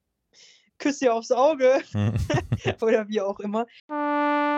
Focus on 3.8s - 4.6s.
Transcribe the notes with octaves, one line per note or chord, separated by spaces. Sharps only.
D4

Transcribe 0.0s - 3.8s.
küsse sie aufs Auge mhm. oder wie auch immer.